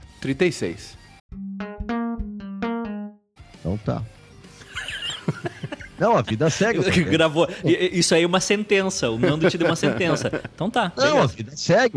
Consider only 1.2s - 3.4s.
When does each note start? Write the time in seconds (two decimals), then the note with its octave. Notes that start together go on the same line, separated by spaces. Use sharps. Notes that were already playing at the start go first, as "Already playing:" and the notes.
1.32 G3
1.60 G#3
1.80 G#3
1.89 A#3
2.19 G#3
2.40 G3
2.62 A#3
2.85 G#3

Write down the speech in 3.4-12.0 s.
Então tá. Não, a vida segue. Gravou. Isso aí é uma sentença. O Nando te deu uma sentença. Então tá. Não, a vida segue.